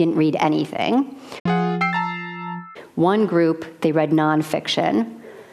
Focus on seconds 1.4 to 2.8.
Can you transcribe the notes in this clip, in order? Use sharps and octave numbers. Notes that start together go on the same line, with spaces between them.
F3 F4 G#4 F#5
G5 E6 C7
A5 A#5 A6